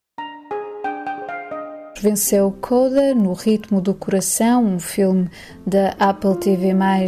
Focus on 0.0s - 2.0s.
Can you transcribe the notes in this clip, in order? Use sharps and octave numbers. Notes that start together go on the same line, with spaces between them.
D4 A#5
G#4 C5 G#5
D4 G5
G5
G#4 C5
F5
D4 D#5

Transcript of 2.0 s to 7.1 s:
Venceu Coda no Ritmo do Coração, um filme da Apple TV+,